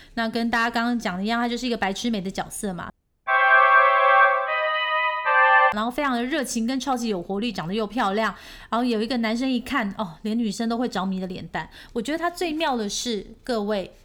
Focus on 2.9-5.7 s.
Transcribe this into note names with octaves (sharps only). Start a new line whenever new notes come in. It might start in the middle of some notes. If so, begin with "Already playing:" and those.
C5 C#5 E5 G5 C#6 D6
D#5 B5
C5 D5 G5 A5